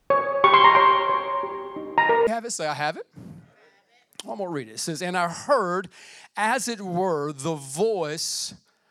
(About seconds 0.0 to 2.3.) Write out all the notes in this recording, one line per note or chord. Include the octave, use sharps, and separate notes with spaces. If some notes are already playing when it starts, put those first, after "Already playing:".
C#5
G4 C#6
C6
A#5
C#5 C6
C#5
G4
D#4
A#5
A#4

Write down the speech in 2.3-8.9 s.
have it, say, I have it. I'm going to read it. It says, And I heard, as it were, the voice